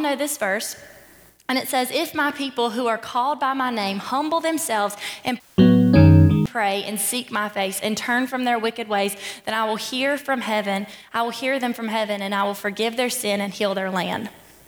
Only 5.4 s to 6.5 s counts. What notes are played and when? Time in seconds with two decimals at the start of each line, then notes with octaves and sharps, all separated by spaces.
5.58 A2 F#3 B3
5.93 F#2 D#3 G#3 C#4
6.29 D#3 G#3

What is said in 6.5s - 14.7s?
pray and seek my face and turn from their wicked ways, then I will hear from heaven. I will hear them from heaven and I will forgive their sin and heal their land.